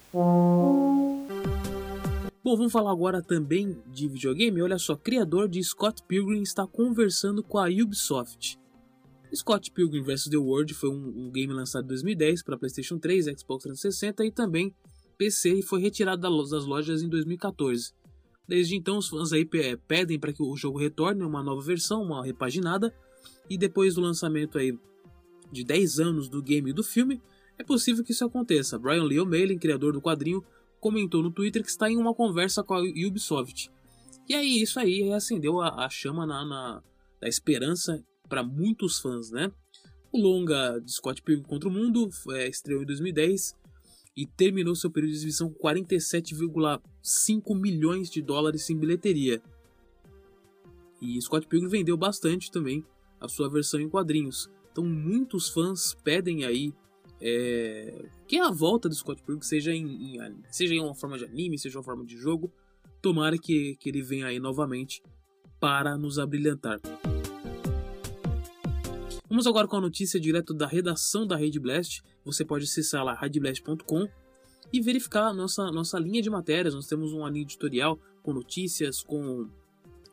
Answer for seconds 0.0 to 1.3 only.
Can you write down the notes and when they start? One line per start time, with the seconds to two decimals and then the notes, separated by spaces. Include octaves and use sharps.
0.15 F3
0.61 C#4